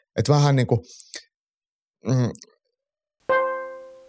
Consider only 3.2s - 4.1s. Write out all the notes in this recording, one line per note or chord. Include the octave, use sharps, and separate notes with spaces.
C5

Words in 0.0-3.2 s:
et vähän niin kuin mm,